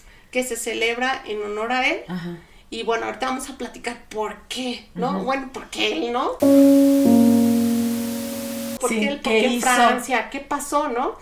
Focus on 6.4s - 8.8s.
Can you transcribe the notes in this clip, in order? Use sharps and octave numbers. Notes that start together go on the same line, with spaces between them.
C#4
A#3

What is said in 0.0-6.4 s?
que se celebra en honor a él. Ajá. Y bueno, ahorita vamos a platicar por qué, ¿no? Bueno, ¿por qué él, no?